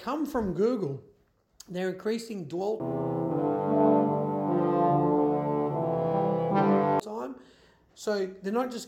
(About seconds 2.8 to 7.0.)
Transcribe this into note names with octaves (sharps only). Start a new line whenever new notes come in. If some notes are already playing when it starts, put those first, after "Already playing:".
Already playing: E2 C3 E3
G2 D3
A3
G2 D3
F3
D2 D3
F2 C3 E3
G3
G2 D3 G3